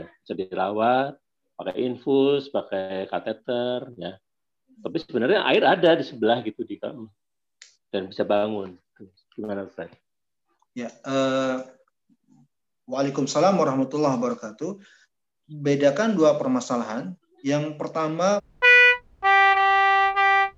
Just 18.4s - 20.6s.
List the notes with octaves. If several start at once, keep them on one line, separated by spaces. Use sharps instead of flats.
B4
G4
G4
G4